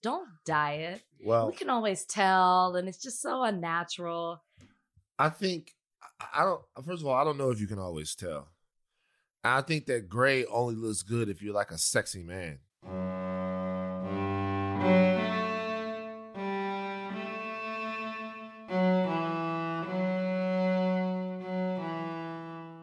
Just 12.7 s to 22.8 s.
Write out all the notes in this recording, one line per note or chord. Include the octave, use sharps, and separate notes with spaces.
F#2
G2
F#3
A3
G3
A3
F#3
E3
F#3
F#3
E3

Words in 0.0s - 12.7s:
Don't dye it. Well, we can always tell, and it's just so unnatural. I think I I don't. First of all, I don't know if you can always tell. I think that gray only looks good if you're like a sexy man.